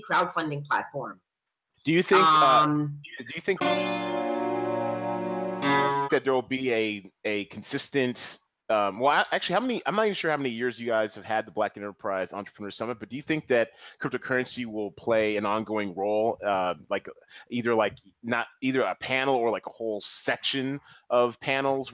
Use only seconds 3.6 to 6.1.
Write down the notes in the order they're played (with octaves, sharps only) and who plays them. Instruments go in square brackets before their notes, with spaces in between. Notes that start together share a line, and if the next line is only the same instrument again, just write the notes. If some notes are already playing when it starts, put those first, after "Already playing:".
[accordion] A#2 F#3 [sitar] D4 F4
[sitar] C#3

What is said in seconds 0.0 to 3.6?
crowdfunding platform. Do you think? Uh, um, uh, do you think